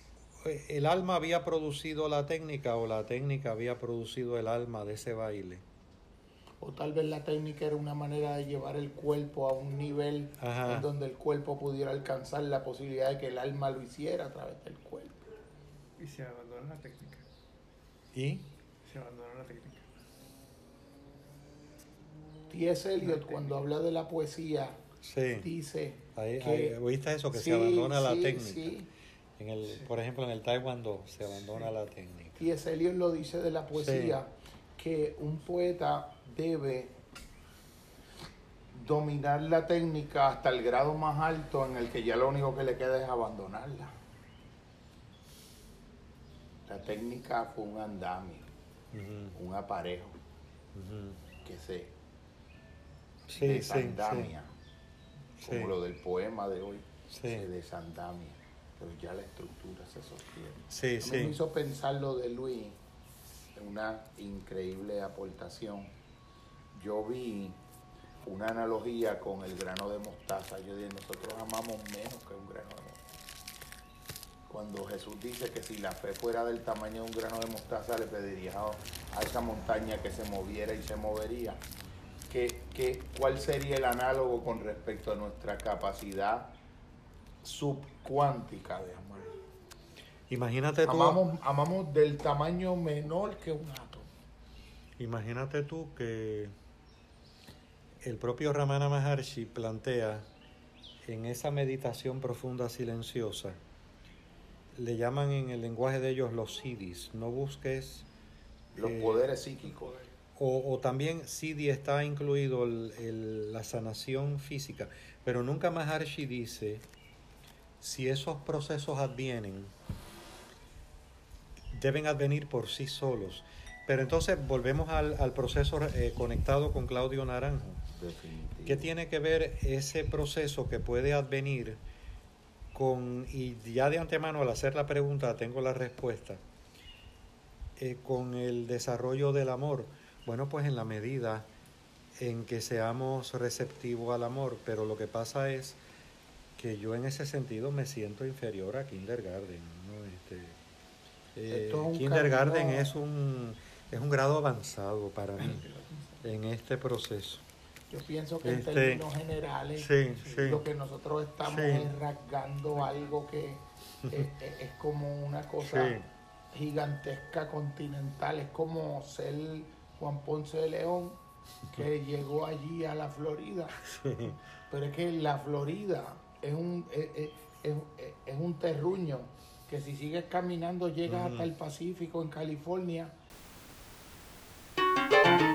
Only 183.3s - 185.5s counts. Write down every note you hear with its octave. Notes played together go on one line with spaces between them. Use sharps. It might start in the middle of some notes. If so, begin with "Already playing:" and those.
F#4
C4 C#4
G#4 A4 C5 D5 G5
G2 C3 F3 C5 A5
A2 D#3 D#4 A4